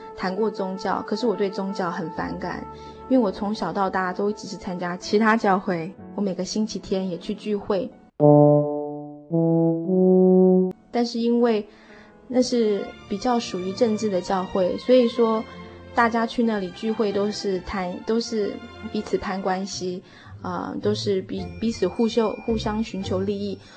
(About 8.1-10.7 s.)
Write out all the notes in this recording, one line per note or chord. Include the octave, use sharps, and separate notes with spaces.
D3
E3
F#3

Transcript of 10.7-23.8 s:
但是因为那是比较属于政治的教会，所以说。大家去那里聚会都是谈，都是彼此攀关系，啊、都是彼彼此互修互相寻求利益。